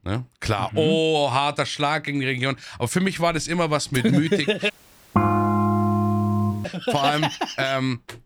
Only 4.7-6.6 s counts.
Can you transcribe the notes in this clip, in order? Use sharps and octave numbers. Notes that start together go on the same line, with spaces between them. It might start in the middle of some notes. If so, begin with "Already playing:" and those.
G#2 F4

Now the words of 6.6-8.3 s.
Vor allem, ähm,